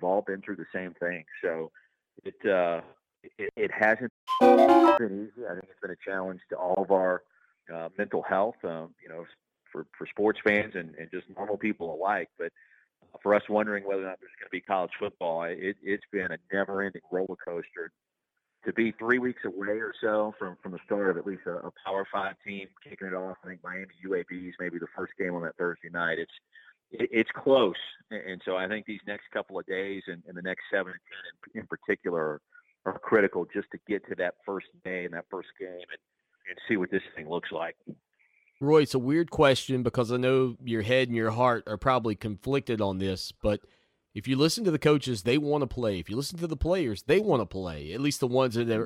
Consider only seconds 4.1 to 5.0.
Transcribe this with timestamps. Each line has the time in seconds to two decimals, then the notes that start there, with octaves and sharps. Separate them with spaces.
4.28 C6
4.41 B3 C#4 F4 B4 C#5 G5
4.57 E5 F5 G5
4.68 E4 F4 G#5
4.84 D5 A#5 B5 E6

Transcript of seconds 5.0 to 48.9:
been easy. I think it's been a challenge to all of our uh, mental health. Um, you know, for for sports fans and, and just normal people alike. But uh, for us wondering whether or not there's going to be college football, it, it's been a never-ending roller coaster to be three weeks away or so from from the start of at least a, a Power Five team kicking it off. I think Miami UAB is maybe the first game on that Thursday night. It's it, it's close, and so I think these next couple of days and, and the next seven ten in, in particular are, are critical just to get to that first day and that first game and and see what this thing looks like. Roy, it's a weird question because I know your head and your heart are probably conflicted on this, but if you listen to the coaches, they want to play. If you listen to the players, they want to play. At least the ones that are